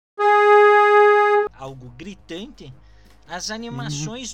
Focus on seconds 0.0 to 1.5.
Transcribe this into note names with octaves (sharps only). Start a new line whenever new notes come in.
G#4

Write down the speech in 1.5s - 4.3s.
algo gritante. As animações